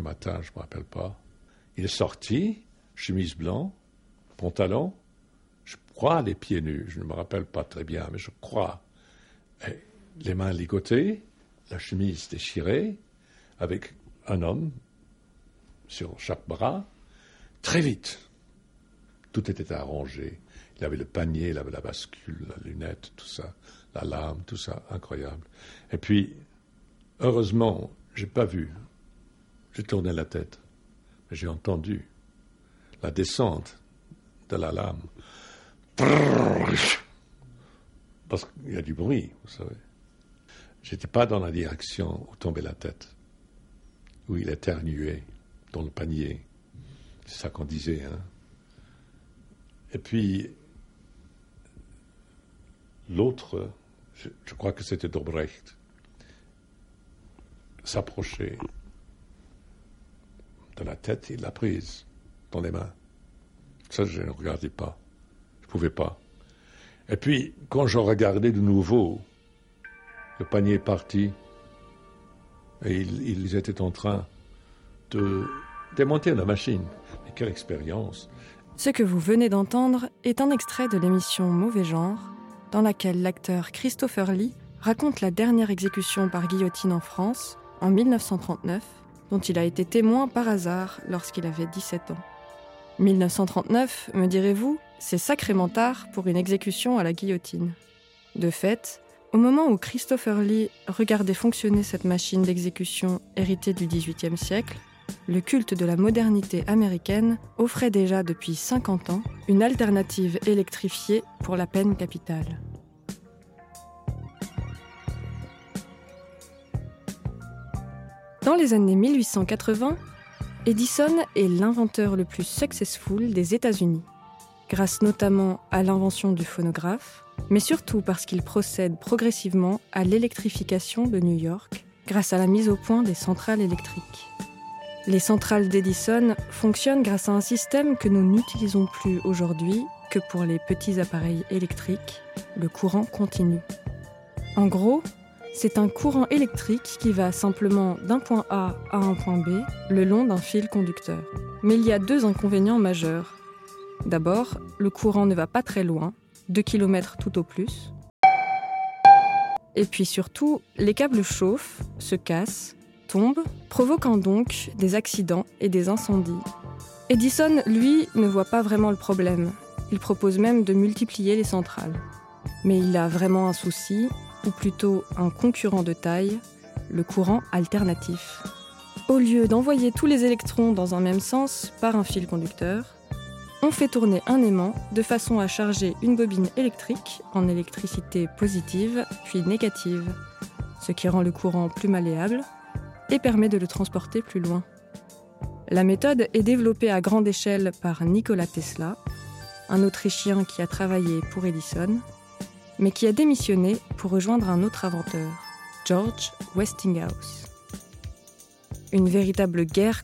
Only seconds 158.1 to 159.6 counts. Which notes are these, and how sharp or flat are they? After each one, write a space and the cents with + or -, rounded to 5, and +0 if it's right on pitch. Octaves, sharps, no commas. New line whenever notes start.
G5 -40
G5 +20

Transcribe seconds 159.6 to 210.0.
Et puis surtout, les câbles chauffent, se cassent provoquant donc des accidents et des incendies. Edison, lui, ne voit pas vraiment le problème. Il propose même de multiplier les centrales. Mais il a vraiment un souci, ou plutôt un concurrent de taille, le courant alternatif. Au lieu d'envoyer tous les électrons dans un même sens par un fil conducteur, on fait tourner un aimant de façon à charger une bobine électrique en électricité positive puis négative, ce qui rend le courant plus malléable et permet de le transporter plus loin. La méthode est développée à grande échelle par Nikola Tesla, un Autrichien qui a travaillé pour Edison, mais qui a démissionné pour rejoindre un autre inventeur, George Westinghouse. Une véritable guerre